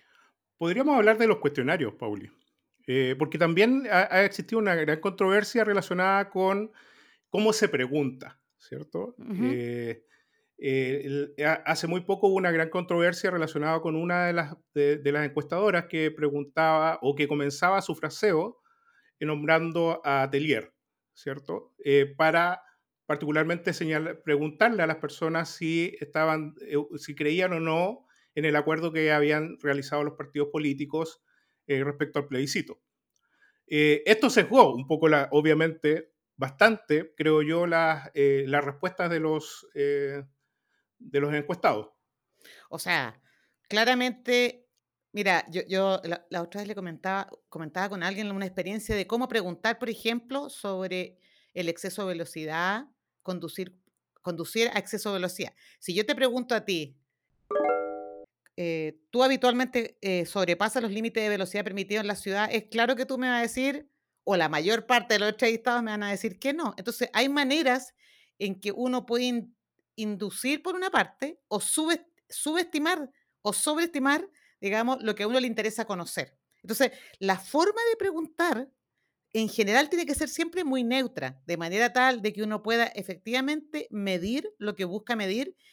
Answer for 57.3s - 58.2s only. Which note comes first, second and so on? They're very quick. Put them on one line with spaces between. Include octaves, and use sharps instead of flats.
G#4 D5 D#4 F#5 B4